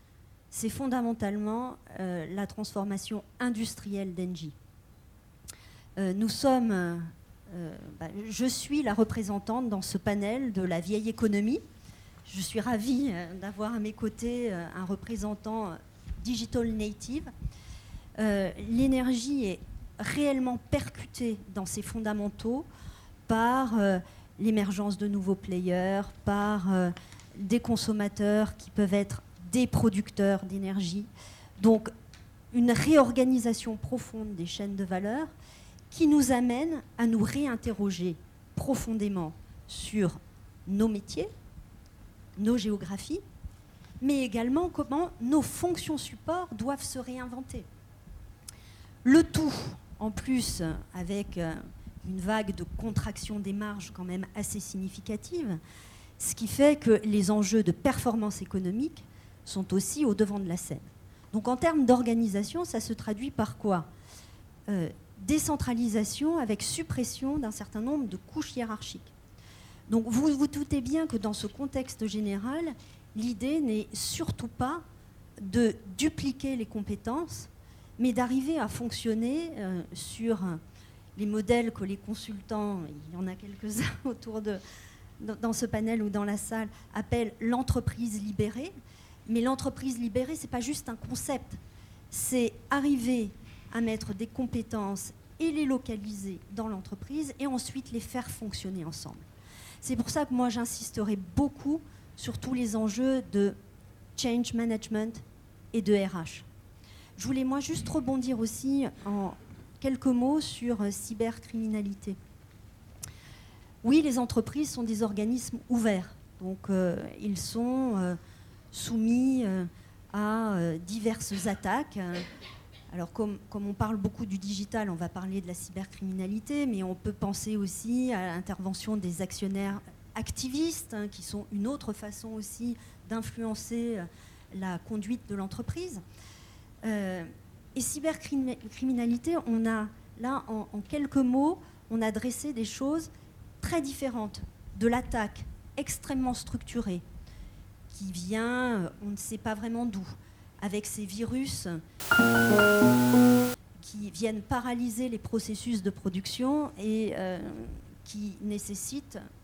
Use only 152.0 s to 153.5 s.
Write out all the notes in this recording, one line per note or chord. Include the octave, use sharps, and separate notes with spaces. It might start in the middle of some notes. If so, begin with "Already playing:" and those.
F6
A#2
F#6
G#3
F6
B2
B3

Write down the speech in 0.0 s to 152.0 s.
c'est fondamentalement euh, la transformation industrielle d'Engie. Euh, nous sommes, euh, bah, je suis la représentante dans ce panel de la vieille économie. Je suis ravie d'avoir à mes côtés un représentant digital native. L'énergie est réellement percutée dans ses fondamentaux par l'émergence de nouveaux players, par des consommateurs qui peuvent être des producteurs d'énergie. Donc une réorganisation profonde des chaînes de valeur qui nous amène à nous réinterroger profondément sur nos métiers, nos géographies, mais également comment nos fonctions support doivent se réinventer. Le tout, en plus, avec euh, une vague de contraction des marges quand même assez significative, ce qui fait que les enjeux de performance économique sont aussi au devant de la scène. Donc en termes d'organisation, ça se traduit par quoi? Décentralisation avec suppression d'un certain nombre de couches hiérarchiques. Donc vous vous doutez bien que dans ce contexte général, l'idée n'est surtout pas de dupliquer les compétences, mais d'arriver à fonctionner euh, sur les modèles que les consultants, il y en a quelques-uns autour de, dans ce panel ou dans la salle, appellent l'entreprise libérée. Mais l'entreprise libérée, ce n'est pas juste un concept, c'est arriver à mettre des compétences et les localiser dans l'entreprise et ensuite les faire fonctionner ensemble. C'est pour ça que moi j'insisterai beaucoup sur tous les enjeux de change management et de RH. Je voulais moi juste rebondir aussi en quelques mots sur euh, cybercriminalité. Oui, les entreprises sont des organismes ouverts, donc euh, ils sont euh, soumis à diverses attaques. Alors comme, on parle beaucoup du digital, on va parler de la cybercriminalité, mais on peut penser aussi à l'intervention des actionnaires activistes, hein, qui sont une autre façon aussi d'influencer la conduite de l'entreprise. Euh, et cybercriminalité, on a là, en, quelques mots, on a dressé des choses très différentes de l'attaque extrêmement structurée qui vient, on ne sait pas vraiment d'où, avec ces virus